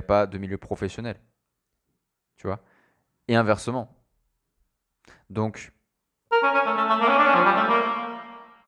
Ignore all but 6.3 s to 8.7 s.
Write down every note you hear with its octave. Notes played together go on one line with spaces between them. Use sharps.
A#4
C#4
C#4
A3
A3
A3
A#3
C#4
D4
C#4
F3
G3
A3
A#3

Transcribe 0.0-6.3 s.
a pas de milieu professionnel. Tu vois? Et inversement. Donc,